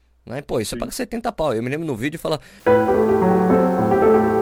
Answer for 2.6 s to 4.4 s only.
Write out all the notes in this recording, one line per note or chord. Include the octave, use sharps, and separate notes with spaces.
A2 B4
G4
A3
G4
F#3
G4
C4 A4
A2
G4
A3 A4
G4